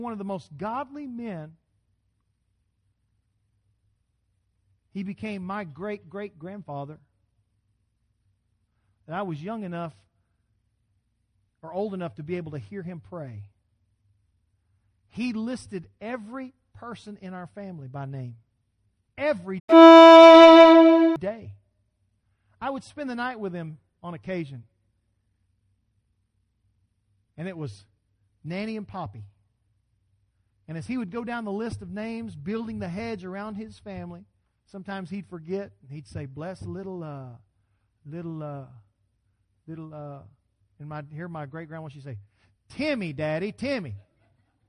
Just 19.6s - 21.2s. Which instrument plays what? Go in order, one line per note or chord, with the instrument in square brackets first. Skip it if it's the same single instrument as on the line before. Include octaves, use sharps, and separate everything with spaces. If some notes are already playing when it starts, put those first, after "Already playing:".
[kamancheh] E4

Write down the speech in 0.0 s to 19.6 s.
one of the most godly men He became my great great grandfather. And I was young enough or old enough to be able to hear him pray. He listed every person in our family by name every